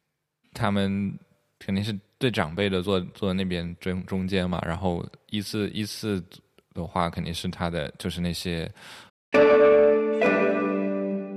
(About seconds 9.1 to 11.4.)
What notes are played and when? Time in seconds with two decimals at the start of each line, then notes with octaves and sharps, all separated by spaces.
9.34 A3 D4 A4 D5
10.22 G3 D4 B4 E5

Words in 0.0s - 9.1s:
他们肯定是对长辈的坐坐在那边中中间嘛，然后依次依次的话，肯定是他的就是那些